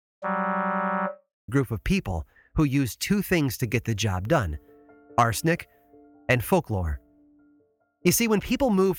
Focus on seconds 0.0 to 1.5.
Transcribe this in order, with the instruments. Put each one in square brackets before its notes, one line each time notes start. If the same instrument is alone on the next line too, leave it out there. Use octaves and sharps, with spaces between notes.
[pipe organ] F#3 G3